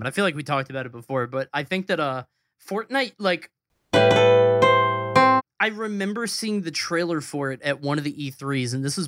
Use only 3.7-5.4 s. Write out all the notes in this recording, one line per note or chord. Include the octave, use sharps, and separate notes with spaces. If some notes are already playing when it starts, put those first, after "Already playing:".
A2 G3 B4
B4
A4
C5
C4